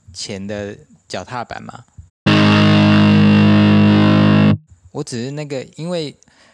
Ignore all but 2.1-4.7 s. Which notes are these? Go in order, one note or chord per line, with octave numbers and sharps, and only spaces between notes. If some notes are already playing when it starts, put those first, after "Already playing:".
G#2 D#3